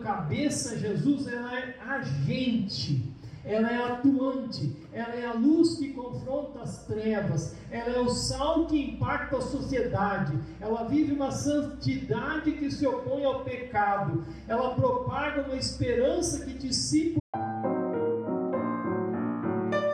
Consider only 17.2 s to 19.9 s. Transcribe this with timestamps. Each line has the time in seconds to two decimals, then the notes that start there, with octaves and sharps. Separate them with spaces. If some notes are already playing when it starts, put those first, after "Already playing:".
17.34 A2 G5
17.64 F#3 C4 D#4 C5
17.93 A2 A#4
18.23 F#3 C4 D#4
18.53 A#1 C5
18.84 A2 F#3
19.13 A#1
19.43 A2 F#3
19.72 D5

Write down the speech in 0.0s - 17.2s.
cabeça Jesus, ela é agente ela é atuante, ela é a luz que confronta as trevas, ela é o sal que impacta a sociedade, ela vive uma santidade que se opõe ao pecado, ela propaga uma esperança que dissipa